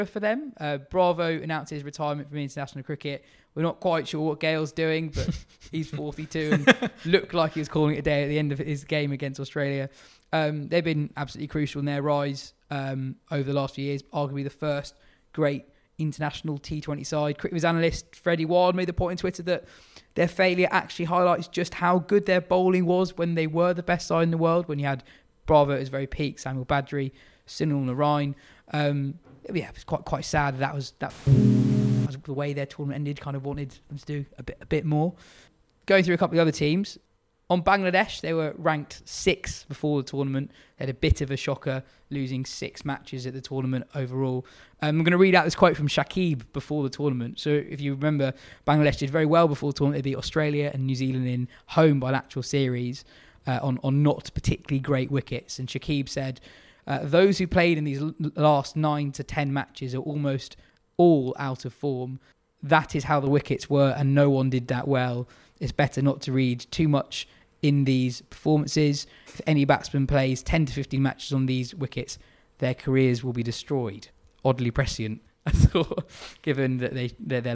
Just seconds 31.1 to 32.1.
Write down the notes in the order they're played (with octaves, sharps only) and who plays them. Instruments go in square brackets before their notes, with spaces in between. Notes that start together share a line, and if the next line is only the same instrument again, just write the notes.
[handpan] C#3
B2
G#3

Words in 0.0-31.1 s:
for them. Uh, Bravo announced his retirement from international cricket. We're not quite sure what Gayle's doing, but he's 42 and looked like he was calling it a day at the end of his game against Australia. Um, they've been absolutely crucial in their rise um, over the last few years. Arguably the first great international T20 side. Cricket analyst Freddie Wilde made the point on Twitter that their failure actually highlights just how good their bowling was when they were the best side in the world. When you had Bravo at his very peak, Samuel Badree, Sunil Narine. Um, yeah, it's quite quite sad that, that was that